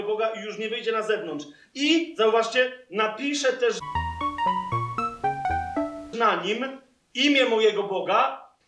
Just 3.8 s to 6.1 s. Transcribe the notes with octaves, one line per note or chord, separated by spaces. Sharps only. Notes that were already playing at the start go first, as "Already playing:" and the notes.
Already playing: D3 B5 C#6
E2 A#5
D4 C#6
A#5
F#3 B5
A#2 C#6
A#3 E6
C#3 G5
F#5
E2 G5
D4 E5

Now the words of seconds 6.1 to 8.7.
na nim imię mojego Boga,